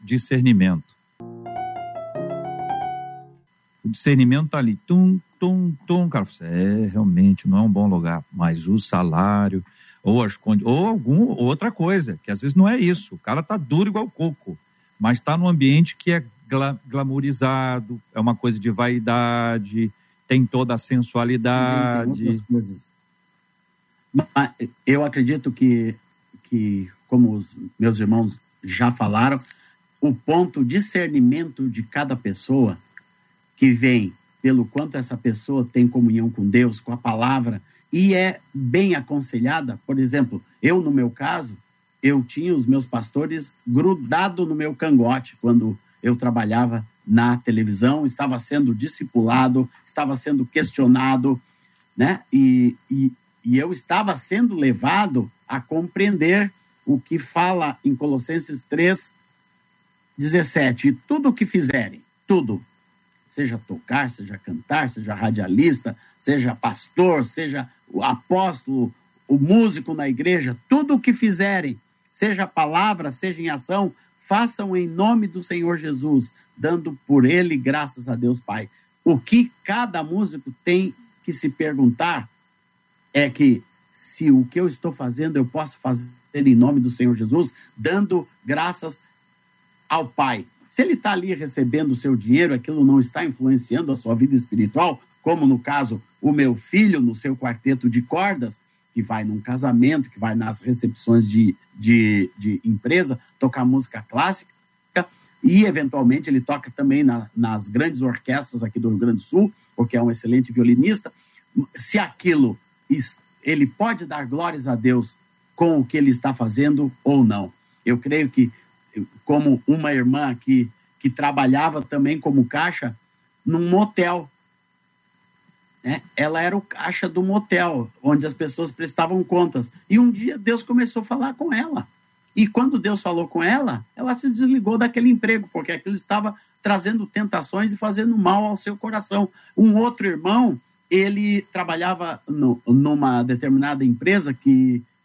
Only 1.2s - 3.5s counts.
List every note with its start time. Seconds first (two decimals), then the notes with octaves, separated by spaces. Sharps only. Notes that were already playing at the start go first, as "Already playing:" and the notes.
Already playing: A#2 F3
1.46 F5
1.56 F#5
1.76 F5
1.95 E5
2.15 C#3 F3 D#5
2.30 E5
2.44 F#5
2.59 F#5
2.69 G5
2.81 F#5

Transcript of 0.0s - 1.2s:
discernimento.